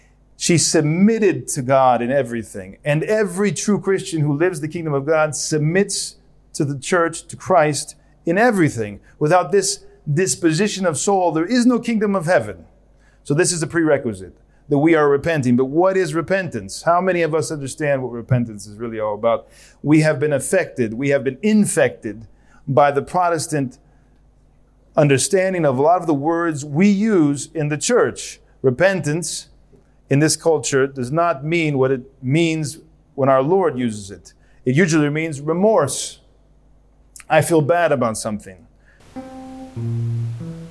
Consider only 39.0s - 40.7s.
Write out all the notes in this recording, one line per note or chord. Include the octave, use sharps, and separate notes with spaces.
C4
A#2
E3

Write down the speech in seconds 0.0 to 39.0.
She submitted to God in everything. And every true Christian who lives the kingdom of God submits to the church, to Christ in everything. Without this disposition of soul, there is no kingdom of heaven. So this is a prerequisite that we are repenting. But what is repentance? How many of us understand what repentance is really all about? We have been affected, we have been infected by the Protestant understanding of a lot of the words we use in the church. Repentance in this culture does not mean what it means when our Lord uses it. It usually means remorse. I feel bad about something.